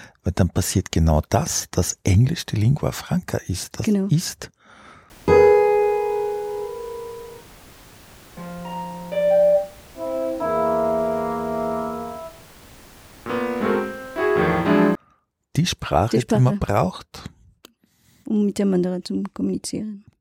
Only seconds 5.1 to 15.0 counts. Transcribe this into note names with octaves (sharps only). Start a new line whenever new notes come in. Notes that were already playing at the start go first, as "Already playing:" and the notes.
G#4 A#4 B4
F3
A#5
D5
G5
C4 E4
E2 A#3 E4
A#2 B3
G#3 A3 C4 F#4 A#4
C4
E4 F#4 G#4
E2 A2 D#3 F3
F3 F#3 G#3 C4 D4 E4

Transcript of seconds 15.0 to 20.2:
die Sprache, die Sprache, die man braucht. Um mit dem anderen zu kommunizieren.